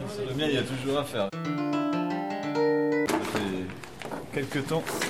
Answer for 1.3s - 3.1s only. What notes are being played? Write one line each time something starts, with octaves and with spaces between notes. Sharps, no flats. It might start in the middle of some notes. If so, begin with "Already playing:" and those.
E3
D3
F4
E4
F3
G3
G#3
D3
A#4
B4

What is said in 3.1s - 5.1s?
Ça fait quelques temps.